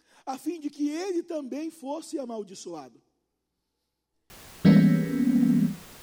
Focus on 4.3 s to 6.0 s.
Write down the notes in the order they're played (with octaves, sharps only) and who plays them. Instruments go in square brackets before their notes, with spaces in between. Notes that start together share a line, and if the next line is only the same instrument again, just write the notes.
[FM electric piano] E3 G3 G#3 A#3 B3 C#4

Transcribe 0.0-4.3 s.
a fim de que ele também fosse amaldiçoado.